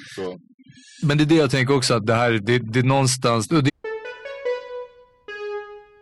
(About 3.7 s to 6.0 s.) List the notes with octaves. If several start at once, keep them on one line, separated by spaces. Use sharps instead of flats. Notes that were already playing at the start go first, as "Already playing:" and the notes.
A4
B4
C#5
B4
G#4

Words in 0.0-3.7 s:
Så. Men det är det jag tänker också, att det här, det, det är någonstans, det